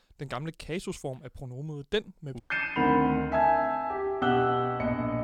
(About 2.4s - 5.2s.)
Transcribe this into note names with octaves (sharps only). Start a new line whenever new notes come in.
G6 A6 C7 C#7 D#7 E7
D2 D#3 C4 F#5 B5 F7
E5 G#5 A5 E6 G#6
G4
B2 G4 F#5 E6 F#6 G7
A#1 D#5 C#7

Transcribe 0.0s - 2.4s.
den gamle kasusform af pronomet den, med Uh.